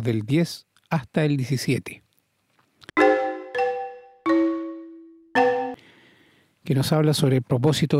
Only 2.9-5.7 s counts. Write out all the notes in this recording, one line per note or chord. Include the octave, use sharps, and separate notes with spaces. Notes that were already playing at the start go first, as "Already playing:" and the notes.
D#4 F#4 G#4 C5 G5
B4 G5
E4 C#5
C4 B4 F#5 G5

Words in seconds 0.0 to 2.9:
del 10 hasta el 17,